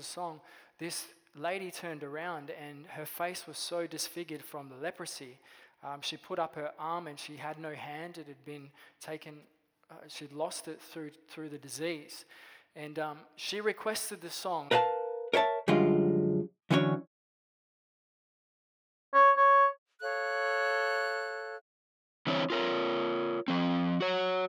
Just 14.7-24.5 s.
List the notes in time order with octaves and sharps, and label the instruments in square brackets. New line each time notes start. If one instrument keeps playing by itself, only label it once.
[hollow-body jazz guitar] A#4 B4 F5 G5 A5
A#4 C#5 E5 A5
F#2 D3 F3 G3 G#3 F4
D3 E3 F#3 C#4 D4 C#5
[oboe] C#5
C#5
[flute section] A4 C#5 F5 F#6
[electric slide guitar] D3 E3 C4 E4 G#4 C#5
F4 A#4 C#5
F3 C4
F#4 C#5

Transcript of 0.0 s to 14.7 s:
song. This lady turned around and her face was so disfigured from the leprosy. Um, she put up her arm and she had no hand. It had been taken, uh, she'd lost it through, through the disease. And um, she requested the song,